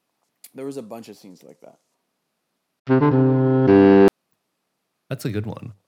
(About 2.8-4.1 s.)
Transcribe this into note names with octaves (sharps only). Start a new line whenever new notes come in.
C3
D3
C3
G2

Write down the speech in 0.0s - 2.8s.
There was a bunch of scenes like that.